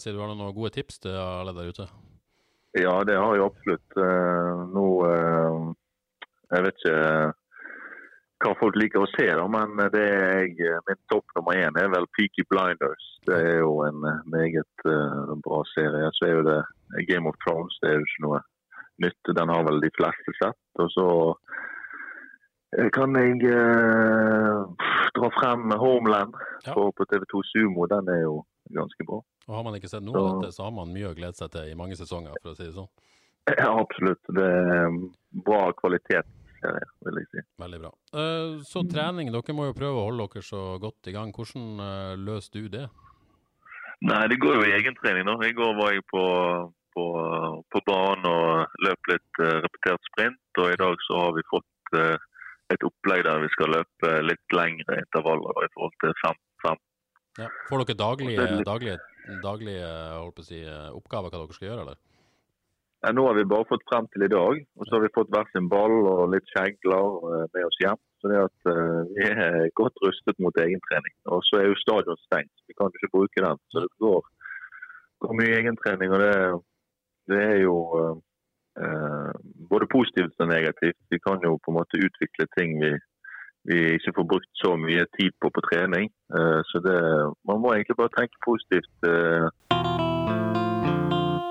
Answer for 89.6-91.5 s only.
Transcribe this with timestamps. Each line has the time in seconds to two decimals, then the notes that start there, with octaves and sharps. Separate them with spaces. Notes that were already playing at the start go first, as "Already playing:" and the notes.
89.71 E2 B2 F4
89.84 F4
89.99 E4
90.27 A2 F3
90.55 F4
90.83 F2 D3 F3
91.11 F4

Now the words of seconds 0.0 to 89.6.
Sier du har noen gode tips til alle der ute? Ja, det har jeg absolutt. Nå Jeg vet ikke hva folk liker å se, da, men det er jeg, min topp nummer én er vel Peaky Blinders. Det er jo en meget bra serie. Så er jo det Game of Thrones. Det er jo ikke noe nytt. Den har vel de fleste sett. Og så kan jeg dra frem Homeland på, på TV2 Sumo. Den er jo ganske bra. Og Har man ikke sett noe av dette, så har man mye å glede seg til i mange sesonger, for å si det sånn. Ja, absolutt. Det er bra kvalitet, vil jeg si. Veldig bra. Uh, så trening, dere må jo prøve å holde dere så godt i gang. Hvordan uh, løser du det? Nei, det går jo i egentrening. nå. I går var jeg på, på, på banen og løp litt uh, repetert sprint. Og i dag så har vi fått et opplegg der vi skal løpe litt lengre intervaller i forhold til 5-5. Ja. Får dere daglige, daglige, daglige si, oppgaver hva dere skal gjøre, eller? Ja, nå har vi bare fått frem til i dag, og så har vi fått hver sin ball og litt kjegler eh, med oss hjem. Så det at uh, Vi er godt rustet mot egentrening. Og så er jo stadion stengt, vi kan ikke bruke den. Så det går, går mye egentrening. og det, det er jo uh, både positivt og negativt. Vi kan jo på en måte utvikle ting vi, vi ikke får brukt så mye tid på på trening. Uh, så det, Man må egentlig bare tenke positivt